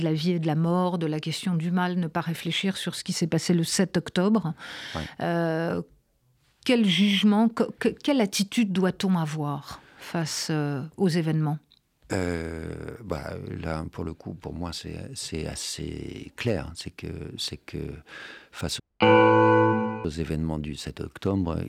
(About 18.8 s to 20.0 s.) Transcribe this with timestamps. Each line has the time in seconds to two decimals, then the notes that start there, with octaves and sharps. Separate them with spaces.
19.02 A2 B4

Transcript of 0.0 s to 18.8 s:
de la vie et de la mort, de la question du mal, ne pas réfléchir sur ce qui s'est passé le 7 octobre. quel jugement, quelle attitude doit-on avoir face aux événements? Euh, bah, là, pour le coup, pour moi, c'est assez clair. C'est que, face